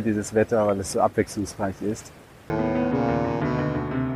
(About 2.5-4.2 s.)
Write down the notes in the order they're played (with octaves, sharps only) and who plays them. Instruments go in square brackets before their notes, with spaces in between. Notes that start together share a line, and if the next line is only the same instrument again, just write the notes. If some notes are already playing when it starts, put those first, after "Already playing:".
Already playing: [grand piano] D#2 [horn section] A2
[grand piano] B3
B3
[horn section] A#2 [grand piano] C#3
[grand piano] D#2
D#2
[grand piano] D2 [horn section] B2
[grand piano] D2
D2
C3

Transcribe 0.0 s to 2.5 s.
dieses Wetter, weil es so abwechslungsreich ist.